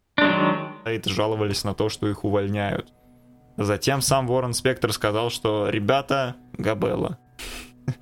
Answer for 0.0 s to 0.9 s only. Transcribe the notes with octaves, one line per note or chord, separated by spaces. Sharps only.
D#3 F#3 G#3 D4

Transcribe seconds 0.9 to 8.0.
жаловались на то, что их увольняют. Затем сам Ворон Спектр сказал, что ребята, Габелла,